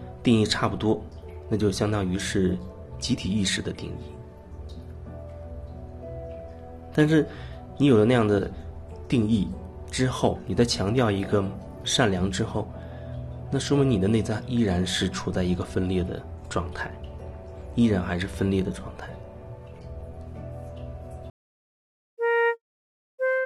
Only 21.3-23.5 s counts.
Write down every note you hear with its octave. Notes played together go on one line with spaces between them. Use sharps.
A#4
C5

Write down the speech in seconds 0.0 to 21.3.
定义差不多，那就相当于是集体意识的定义。但是你有了那样的。定义之后，你再强调一个善良之后，那说明你的内在依然是处在一个分裂的状态，依然还是分裂的状态。